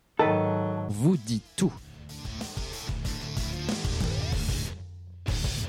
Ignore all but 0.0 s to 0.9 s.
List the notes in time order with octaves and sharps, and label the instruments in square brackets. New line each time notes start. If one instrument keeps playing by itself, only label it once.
[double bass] G#2 F#3 [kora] D#3 B4 [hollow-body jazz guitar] A4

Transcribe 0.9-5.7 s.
vous dit tout.